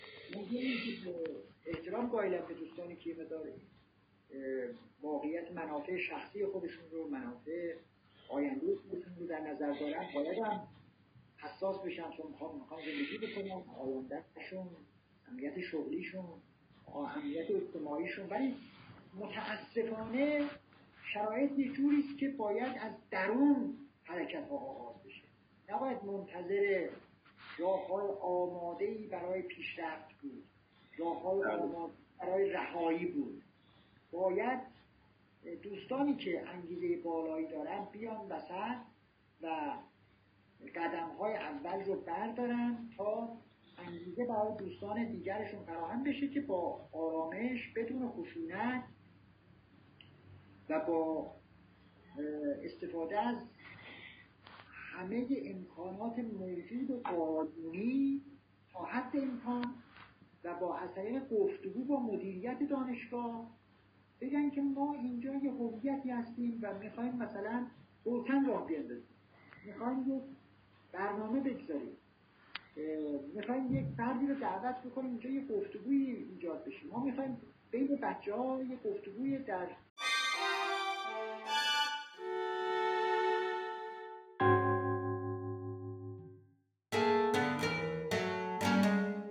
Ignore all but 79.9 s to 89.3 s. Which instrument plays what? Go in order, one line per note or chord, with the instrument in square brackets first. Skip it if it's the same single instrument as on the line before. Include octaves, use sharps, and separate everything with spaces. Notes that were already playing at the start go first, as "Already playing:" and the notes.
[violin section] D6 D#6 G6 A#6 C7
F4 G4 A#5 D#6
G5 D6
A3 G4
A5 D6 F#6 G#6
[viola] F#4 A4
[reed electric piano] G#2 C#4 F#4 G5 C6 G#6
[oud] A3 A#3 G#4
D3 B3
D#2 E3 A#4
F#3 A3
G3 A#3 C#4
G#3